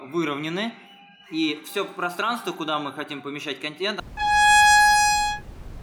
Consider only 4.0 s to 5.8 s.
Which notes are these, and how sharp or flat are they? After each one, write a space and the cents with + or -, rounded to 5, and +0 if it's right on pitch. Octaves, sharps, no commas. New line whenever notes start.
G#5 +10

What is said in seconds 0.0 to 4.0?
выровнены, и все пространство, куда мы хотим помещать контент,